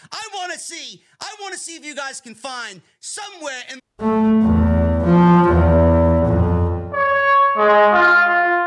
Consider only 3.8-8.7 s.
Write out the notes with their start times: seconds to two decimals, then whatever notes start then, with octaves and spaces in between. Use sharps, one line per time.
4.00 A3
4.42 E2
5.04 F3
5.48 E2
6.25 F2
6.93 C#5
7.57 G#3
7.93 F4